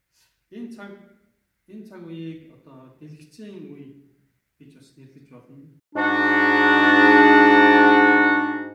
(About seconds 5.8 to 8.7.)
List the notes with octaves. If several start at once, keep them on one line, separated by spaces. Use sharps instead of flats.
G#2 D4 F#4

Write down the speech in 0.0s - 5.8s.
Энэ цаг энэ цаг үеийг одоо дэлгэцийн үе гэж бас нэрлэж болно.